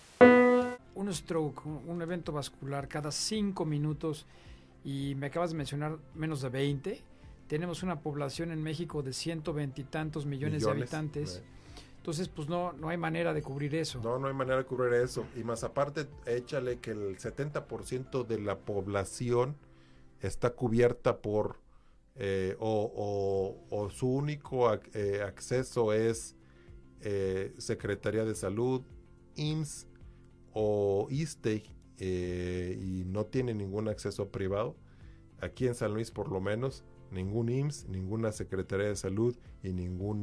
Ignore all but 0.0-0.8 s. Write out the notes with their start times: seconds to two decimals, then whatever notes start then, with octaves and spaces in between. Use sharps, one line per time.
0.21 B3